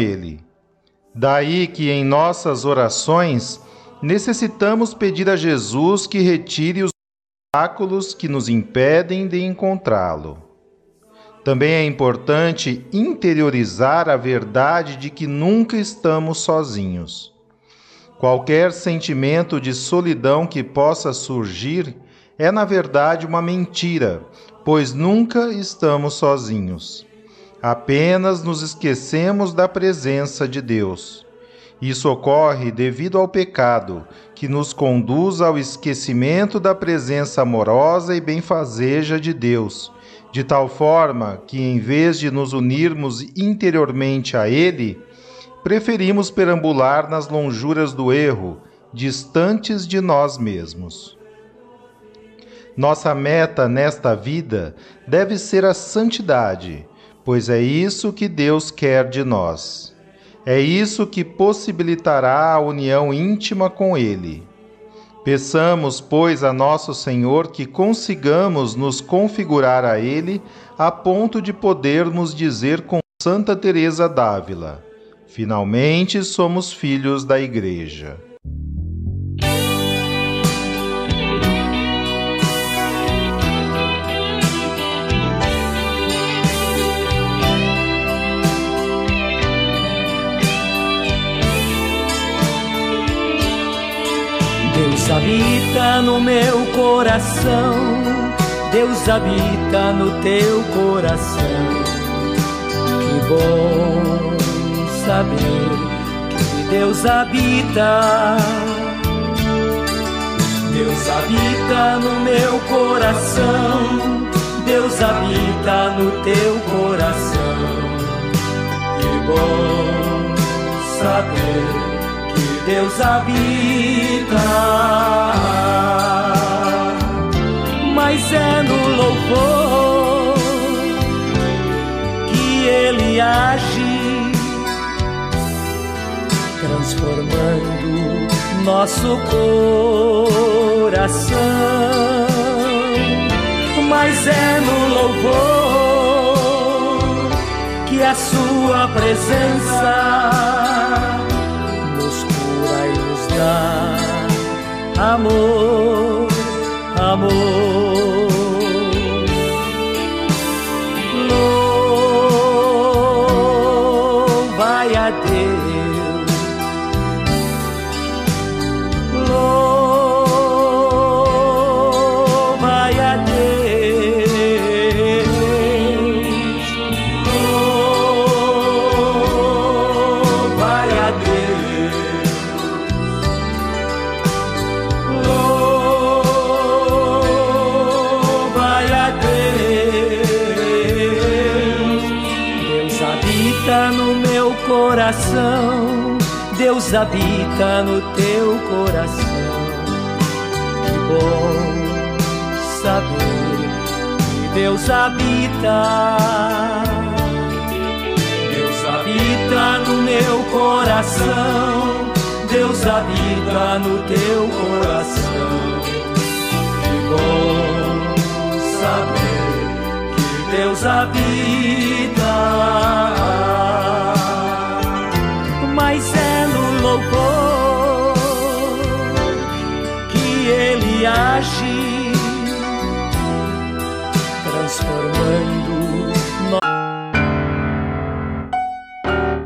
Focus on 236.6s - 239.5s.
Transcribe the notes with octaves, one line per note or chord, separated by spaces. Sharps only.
D#3 G#5 E6 F6
F1 D2 D3 F#6 D7
F#5
D#1 G3 F#4 F#5 F6